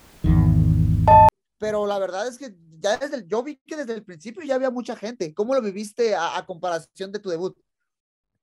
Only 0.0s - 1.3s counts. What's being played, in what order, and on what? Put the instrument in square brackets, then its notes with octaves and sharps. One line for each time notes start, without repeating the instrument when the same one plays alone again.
[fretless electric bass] G#1 E2 D#3
[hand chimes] D#5 A5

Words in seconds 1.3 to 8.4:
pero la verdad es que ya desde el, yo vi que desde el principio ya había mucha gente. ¿Cómo lo viviste a, comparación de tu debut?